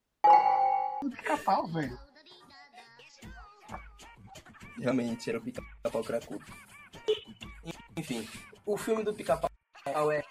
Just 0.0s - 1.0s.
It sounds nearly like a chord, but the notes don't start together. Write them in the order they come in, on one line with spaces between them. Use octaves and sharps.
G#5 C5 B5 G5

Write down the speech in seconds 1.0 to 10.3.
do pica-pau, velho. Realmente, era o pica-pau cracudo. Enfim, o filme do pica-pau é,